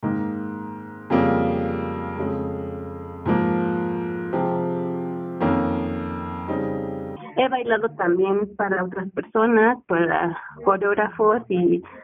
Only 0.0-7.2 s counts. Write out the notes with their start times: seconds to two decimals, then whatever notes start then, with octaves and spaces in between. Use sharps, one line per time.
0.03 G#2 D#3 A#3 D#4
1.10 F2 C#3 G3 A#3 F4
2.18 F2 C#3 G#3
3.26 G#2 F3 A#3
4.33 C3 F3 G#3 C4 G4
5.41 F2 D#3 A#3 C#4
6.48 C#3 G3 C4 D#4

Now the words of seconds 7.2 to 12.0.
he bailado también para otras personas, para coreógrafos y